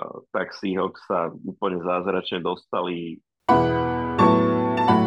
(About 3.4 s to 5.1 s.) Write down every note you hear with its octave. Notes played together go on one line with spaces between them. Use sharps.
E2 B2 B3 E4 F#5 B5
A2 F#3 B3 E4 A5 C#6
A5
A2 F#3 A3 E4 F#5 B5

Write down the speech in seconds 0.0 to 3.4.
tak Seahawks sa úplne zázračne dostali